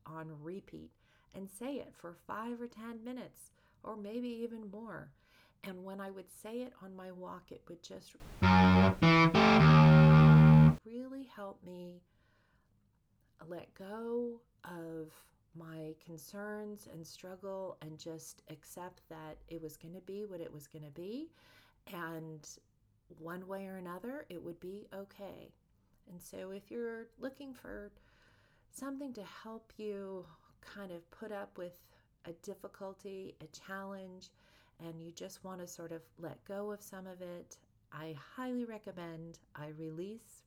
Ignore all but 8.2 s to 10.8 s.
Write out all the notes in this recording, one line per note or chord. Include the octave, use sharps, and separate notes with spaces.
F#2
E3
A3 G4
D#2